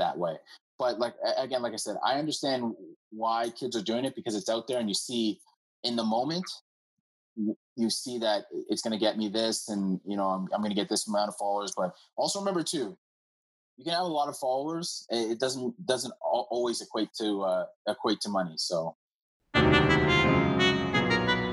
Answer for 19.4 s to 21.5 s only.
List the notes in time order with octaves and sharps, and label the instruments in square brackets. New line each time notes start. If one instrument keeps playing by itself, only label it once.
[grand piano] E1 D2 C3 D#3 F#3 [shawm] D4
[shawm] D4
E4
F4
[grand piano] F#2 C#3 F3 G#3 C4
[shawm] F#4
[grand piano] B1 A#2 F#3 B3 [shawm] G#4
[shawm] A#4
B4